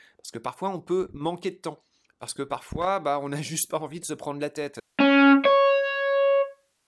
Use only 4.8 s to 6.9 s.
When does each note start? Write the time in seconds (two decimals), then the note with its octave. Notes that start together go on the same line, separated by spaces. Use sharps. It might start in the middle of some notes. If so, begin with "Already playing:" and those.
5.00 C#4
5.45 C#5